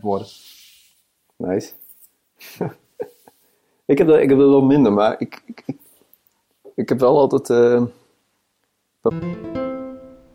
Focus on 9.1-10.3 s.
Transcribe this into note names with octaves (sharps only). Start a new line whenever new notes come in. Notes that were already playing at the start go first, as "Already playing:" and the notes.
E3
F3
A3
E4
C4